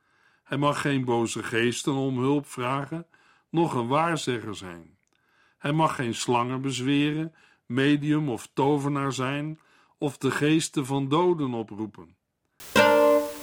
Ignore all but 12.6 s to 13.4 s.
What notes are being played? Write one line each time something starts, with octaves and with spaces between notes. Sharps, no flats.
D4 A#4 C5